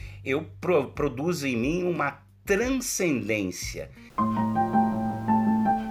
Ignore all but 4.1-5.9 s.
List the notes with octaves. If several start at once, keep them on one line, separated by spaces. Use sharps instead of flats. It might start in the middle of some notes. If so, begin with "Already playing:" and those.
A2 C6
A2 A#5
F3 G5
A3 G5
A2
A2
A3 A5
A3
A3 G5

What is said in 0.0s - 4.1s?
eu pro, produzo em mim uma transcendência.